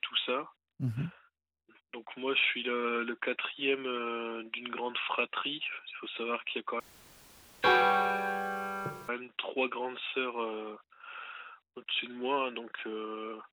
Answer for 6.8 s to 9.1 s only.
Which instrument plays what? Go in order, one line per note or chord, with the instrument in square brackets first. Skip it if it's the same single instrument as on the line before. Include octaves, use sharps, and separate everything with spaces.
[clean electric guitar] G3 C#5 G5 [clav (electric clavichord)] F#4 G#4 B4